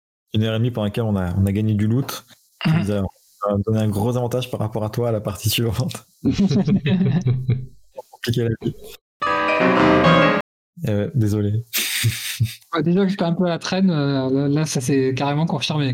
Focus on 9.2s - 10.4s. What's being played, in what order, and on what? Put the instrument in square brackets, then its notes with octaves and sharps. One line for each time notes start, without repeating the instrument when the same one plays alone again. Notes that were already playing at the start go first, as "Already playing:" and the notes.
[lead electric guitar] B4 D5 [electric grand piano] D#6 G#6
[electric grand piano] D#5 D7 D#7
[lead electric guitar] B1 [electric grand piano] C3 F#3 C4
[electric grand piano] D#2 D#4 [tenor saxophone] C3
[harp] E3 D4 C6 [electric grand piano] C5 D#6 F6 [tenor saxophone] C#5
[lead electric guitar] G2 G#3 [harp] D4 [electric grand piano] E7